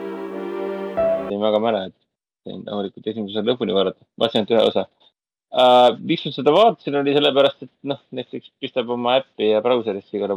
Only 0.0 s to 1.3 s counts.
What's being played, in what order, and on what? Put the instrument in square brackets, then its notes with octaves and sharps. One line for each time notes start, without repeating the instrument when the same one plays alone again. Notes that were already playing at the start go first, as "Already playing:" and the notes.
Already playing: [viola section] G3 C#4 E4 G4 A#4
G3 D4 F4 A#4 D5
[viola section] E3 G3 C#4 G4 [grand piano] E5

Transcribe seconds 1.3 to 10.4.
jäin magama ära, et sain rahulikult esimese osa lõpuni vaadata, vaatasin ainult ühe osa uh,. miks ma seda vaatasin, oli sellepärast, et noh, Netflix pistab oma äppi ja brauserisse igale